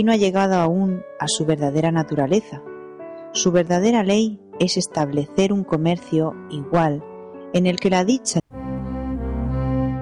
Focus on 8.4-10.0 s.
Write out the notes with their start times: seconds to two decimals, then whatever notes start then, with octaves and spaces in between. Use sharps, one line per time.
8.53 C2 C3 C4
8.86 C4
9.17 C2 C3 A#3
9.50 C4